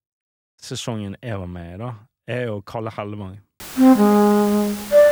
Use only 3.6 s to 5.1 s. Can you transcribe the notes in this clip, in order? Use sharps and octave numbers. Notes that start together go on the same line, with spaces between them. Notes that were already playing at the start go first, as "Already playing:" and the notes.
C4
G#3
D5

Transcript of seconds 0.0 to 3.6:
sesongen jeg var med i, da, er jo Kalle Hellevang,